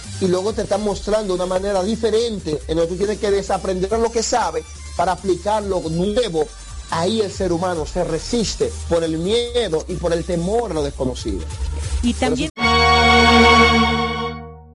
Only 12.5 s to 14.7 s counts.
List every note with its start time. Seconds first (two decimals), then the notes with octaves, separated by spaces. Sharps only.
12.61 D#2 A#3 A#4 F#5 C#6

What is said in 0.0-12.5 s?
y luego te están mostrando una manera diferente en donde tú tienes que desaprender lo que sabes para aplicar lo nuevo, ahí el ser humano se resiste por el miedo y por el temor a lo desconocido. Y también...